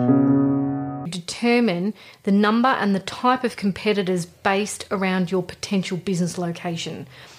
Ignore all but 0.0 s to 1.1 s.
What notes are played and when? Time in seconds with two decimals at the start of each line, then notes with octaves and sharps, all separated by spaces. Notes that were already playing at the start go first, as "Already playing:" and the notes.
Already playing: B2
0.08 C#3
0.28 C#3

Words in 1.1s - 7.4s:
determine the number and the type of competitors based around your potential business location.